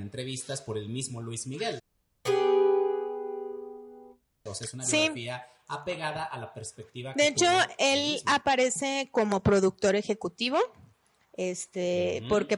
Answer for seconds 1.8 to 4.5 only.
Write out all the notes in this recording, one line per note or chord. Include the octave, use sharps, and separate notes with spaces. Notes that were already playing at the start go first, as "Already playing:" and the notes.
B3 G4 G#4 B4